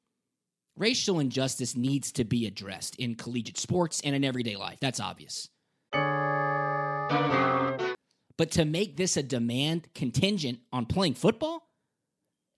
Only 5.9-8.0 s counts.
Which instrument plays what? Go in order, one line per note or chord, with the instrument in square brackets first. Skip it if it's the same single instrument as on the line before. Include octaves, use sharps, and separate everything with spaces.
[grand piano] D3 C#7 F#7 [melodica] G#4 D5 [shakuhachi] C#5
[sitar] C#3 A#3 D5 [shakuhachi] B4 [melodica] D6
[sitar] F2 F#3 A4 [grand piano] C3 [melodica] B3 G4 [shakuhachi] C5
[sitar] A3 B3 [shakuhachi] F#4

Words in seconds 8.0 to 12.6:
But to make this a demand contingent on playing football,